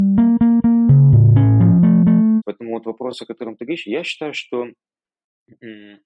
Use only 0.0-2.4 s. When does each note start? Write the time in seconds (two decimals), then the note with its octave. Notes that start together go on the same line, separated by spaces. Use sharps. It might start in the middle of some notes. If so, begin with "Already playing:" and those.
Already playing: G3
0.18 A#3
0.41 A#3
0.64 A#3
0.89 C#3
1.12 A2
1.36 C#4
1.60 F3
1.83 A3
2.07 A3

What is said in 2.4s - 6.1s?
Поэтому вот вопрос, о котором ты говоришь, я считаю, что